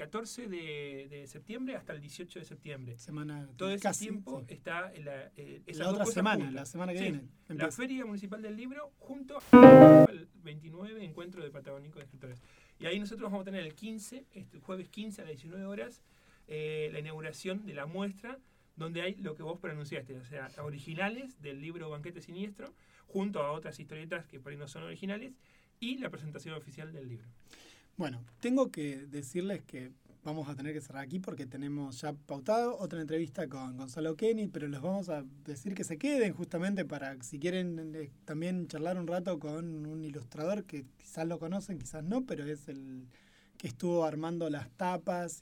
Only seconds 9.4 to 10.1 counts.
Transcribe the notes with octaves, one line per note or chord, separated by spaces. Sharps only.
B3
C3 D#3 C4
D#4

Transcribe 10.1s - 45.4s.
al 29 Encuentro de Patagónico de Escritores. Y ahí nosotros vamos a tener el 15, este, jueves 15 a las 19 horas, eh, la inauguración de la muestra donde hay lo que vos pronunciaste, o sea, originales del libro Banquete Siniestro, junto a otras historietas que por ahí no son originales, y la presentación oficial del libro. Bueno, tengo que decirles que vamos a tener que cerrar aquí porque tenemos ya pautado otra entrevista con Gonzalo Kenny, pero les vamos a decir que se queden justamente para, si quieren eh, también charlar un rato con un ilustrador que quizás lo conocen, quizás no, pero es el estuvo armando las tapas